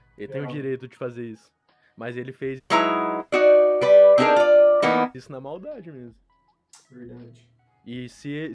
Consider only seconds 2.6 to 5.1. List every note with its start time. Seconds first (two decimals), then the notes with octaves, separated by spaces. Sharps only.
2.70 F#3 G#3 D#4 E4 B4 A#5
3.32 D#4 F#4 D5
3.81 G3 B4 D5
4.18 C4 D4 D#4 F#4 G#4 A#4
4.36 F4 D5
4.82 E3 A#3 B3 D#4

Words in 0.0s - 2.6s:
Ele tem o direito de fazer isso. Mas ele fez